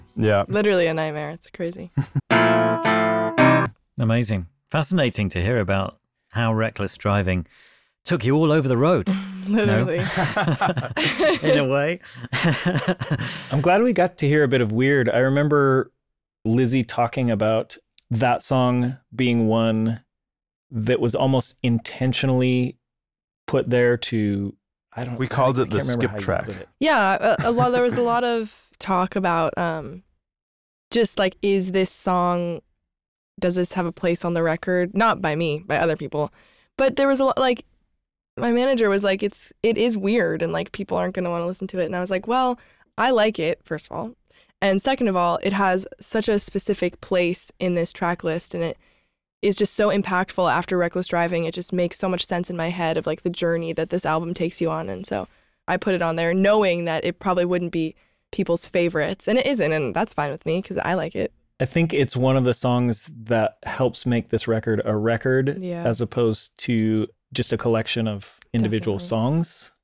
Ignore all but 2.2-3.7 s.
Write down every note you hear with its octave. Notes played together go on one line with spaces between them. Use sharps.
A#2 F3 A3 E4
A2 F3 A3
C3 E3 G3 D#4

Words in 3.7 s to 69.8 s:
Amazing. Fascinating to hear about how reckless driving took you all over the road. Literally. in a way. I'm glad we got to hear a bit of weird. I remember Lizzy talking about that song being one that was almost intentionally put there to I don't We called I it the skip track. Yeah, a, a lot. There was a lot of talk about um, just like, is this song, does this have a place on the record? Not by me, by other people, but there was a lot. Like, my manager was like, it's it is weird, and like people aren't to want to listen to it. And I was like, well, I like it first of all, and second of all, it has such a specific place in this track list, and it is just so impactful after reckless driving. It just makes so much sense in my head of like the journey that this album takes you on, and so. I put it on there knowing that it probably wouldn't be people's favorites. And it isn't, and that's fine with me because I like it. I think it's one of the songs that helps make this record a record Yeah. as opposed to just a collection of individual Definitely. songs.